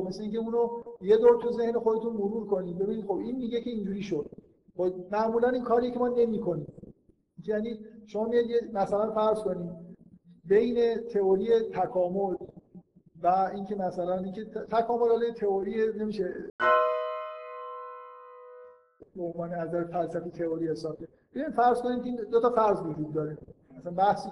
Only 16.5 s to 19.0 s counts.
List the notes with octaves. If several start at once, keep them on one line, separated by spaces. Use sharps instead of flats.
B4 D#5 C6 E6 F#6